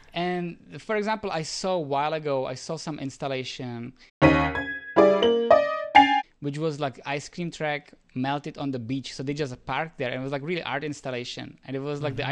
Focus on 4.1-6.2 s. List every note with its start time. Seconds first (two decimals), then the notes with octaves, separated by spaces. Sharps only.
4.22 D#2 C#4 D#4 B6 D#7
4.55 G#6
4.96 G3 E4 G#4 D5
5.22 A#3 F#7
5.51 D5 D#5
5.95 G5 G#5 A6 C7 F7